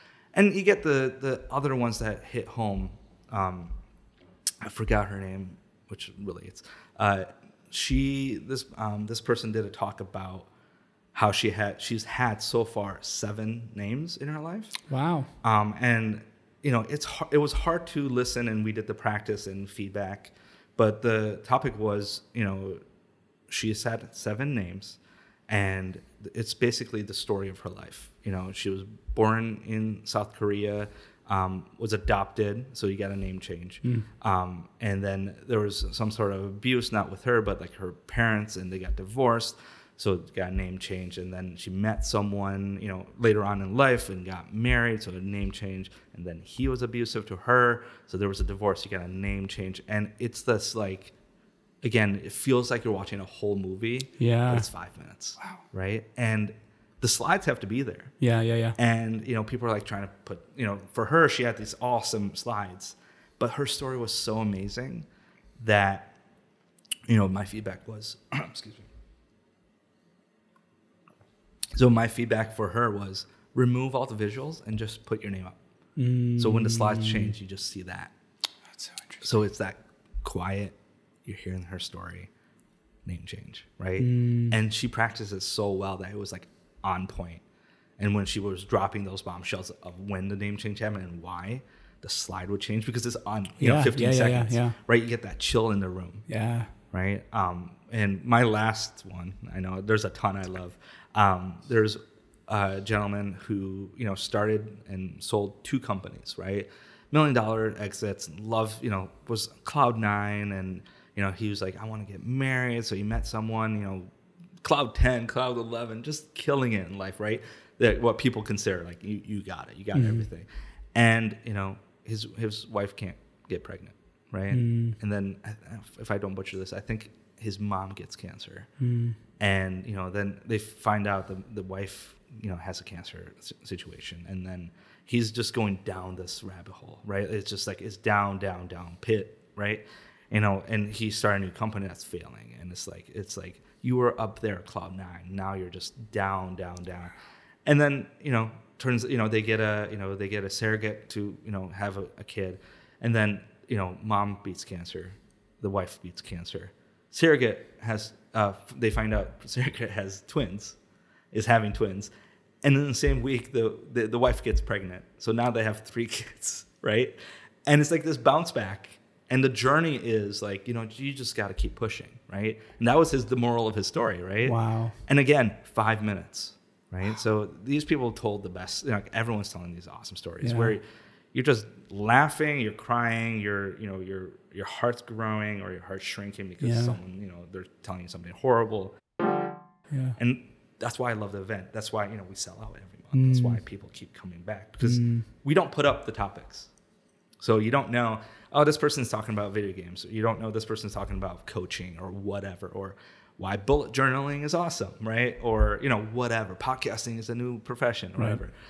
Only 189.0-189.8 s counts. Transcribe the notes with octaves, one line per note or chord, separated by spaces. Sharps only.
D3 F3 G3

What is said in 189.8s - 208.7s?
Yeah. And that's why I love the event. That's why you know we sell out every month. That's Mm. why people keep coming back because we don't put up the topics. So you don't know, oh, this person's talking about video games. You don't know this person's talking about coaching or whatever, or why bullet journaling is awesome, right? Or you know, whatever. Podcasting is a new profession, or Right. whatever.